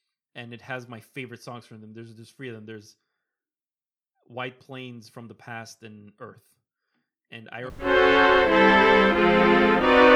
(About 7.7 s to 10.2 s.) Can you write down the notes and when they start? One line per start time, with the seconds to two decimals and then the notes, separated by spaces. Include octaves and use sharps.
7.83 C#4 F#4 A4 C5
8.49 G3 C4 E4 A4 C5
9.15 F3 G#3 C4 F4 A4
9.80 C4 D#4 F#4 B4 D5